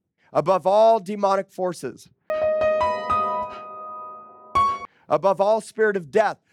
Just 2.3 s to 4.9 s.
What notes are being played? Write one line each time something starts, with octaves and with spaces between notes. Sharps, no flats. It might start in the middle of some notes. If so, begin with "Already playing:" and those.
Already playing: D#5
D#5
D#5
B5
D#6
C#6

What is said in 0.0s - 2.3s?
above all demonic forces,